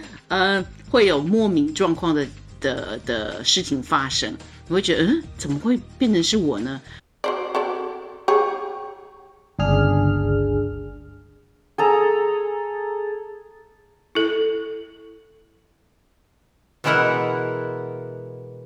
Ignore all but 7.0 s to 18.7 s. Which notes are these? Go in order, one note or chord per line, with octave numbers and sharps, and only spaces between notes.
F#4 C5 D5
F#4 A4 D5
G4 G#4 C#5
G1 C#2 D4 G#4 F6
G#4 A4 A#5
E4 A4
B2 E3 G#3 E4 A#4 F#5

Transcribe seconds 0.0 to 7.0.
呃，会有莫名状况的的的事情发生，你会觉得，嗯，怎么会变成是我呢？